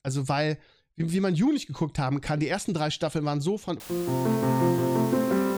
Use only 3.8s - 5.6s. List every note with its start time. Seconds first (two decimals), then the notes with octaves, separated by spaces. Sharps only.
3.89 F3
4.07 C3
4.25 A3
4.42 C3
4.60 F3
4.78 C3
4.95 A3
5.13 C4
5.31 G3